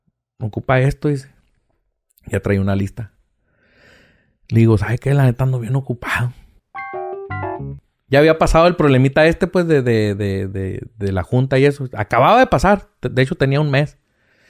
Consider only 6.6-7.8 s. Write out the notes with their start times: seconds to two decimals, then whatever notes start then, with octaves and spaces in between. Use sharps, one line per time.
6.75 G5 C#6 G6 C7
6.93 F#4 D#5 F5 G5
7.13 G4
7.29 G1 G2 F#5 C6 F6 B6
7.43 E4 F#4 D5 F5 G#5 A5
7.59 C#2 C#3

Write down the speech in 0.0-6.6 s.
ocupa esto, dice. Ya trae una lista. Le digo, ¿sabes qué? La neta ando bien ocupado.